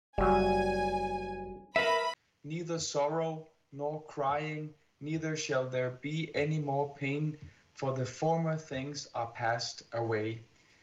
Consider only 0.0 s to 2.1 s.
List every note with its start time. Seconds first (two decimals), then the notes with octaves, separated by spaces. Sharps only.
0.18 F#1 F#3 G3 G#5
1.76 A#4 B4 E5 B5